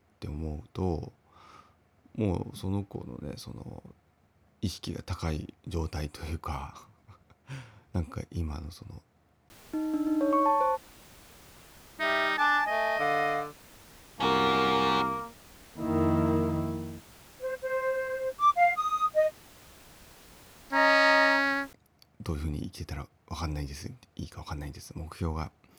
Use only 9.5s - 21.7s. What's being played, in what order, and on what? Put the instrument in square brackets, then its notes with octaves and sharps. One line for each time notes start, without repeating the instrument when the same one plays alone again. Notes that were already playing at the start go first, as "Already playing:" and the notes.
[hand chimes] D#4
D4
D#4
C#5
C#6
A5
C5
[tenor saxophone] G3 [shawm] D#4 [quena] E5
[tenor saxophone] D4 [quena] G#5 [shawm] A5
[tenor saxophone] A3 [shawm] D#5
[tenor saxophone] D3 [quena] F5
[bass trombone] C2 [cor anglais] A#3 [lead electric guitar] C#4 F#4 [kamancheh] A#4
[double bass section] F2 D#3 [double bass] A#3 E4
[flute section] C5
C5
D6
F5
D#6
D#5
[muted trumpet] C#4 [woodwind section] D#5 A#5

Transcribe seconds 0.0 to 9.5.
て思うともうその子のねその意識が高い状態というかなんか今のその